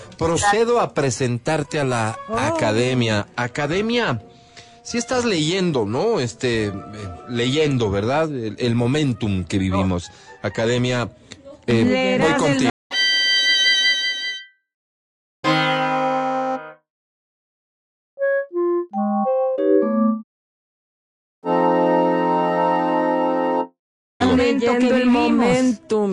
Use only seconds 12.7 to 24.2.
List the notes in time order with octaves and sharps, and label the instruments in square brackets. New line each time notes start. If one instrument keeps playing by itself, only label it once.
[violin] G6 B6
[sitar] D#3 B3 C5 [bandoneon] C4
[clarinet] C#5
F4
[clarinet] G#3 [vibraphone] G5 C#6
[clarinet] C5
[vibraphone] D#4 G4 B4 [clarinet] C#5
[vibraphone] A3 B3 D6
[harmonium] F3 C4 D#4 A4 A#5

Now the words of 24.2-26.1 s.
El momento que el momentum.